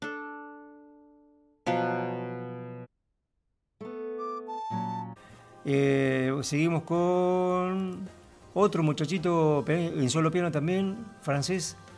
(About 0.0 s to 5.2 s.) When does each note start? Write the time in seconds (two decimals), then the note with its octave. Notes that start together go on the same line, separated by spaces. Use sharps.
0.02 D4 A4
1.66 B2 F3 F#3 B3
3.81 A3 B3
4.19 D6
4.47 A5
4.70 A#2 F#3 C#4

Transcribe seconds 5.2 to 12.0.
Eh, seguimos con otro muchachito en solo piano también, francés,